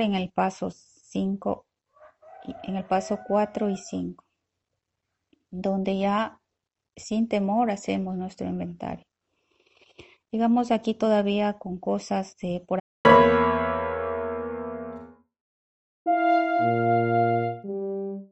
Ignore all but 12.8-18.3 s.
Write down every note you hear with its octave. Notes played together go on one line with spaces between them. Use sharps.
E2 A#3 C#5 B5
E4 F5
A#2
G3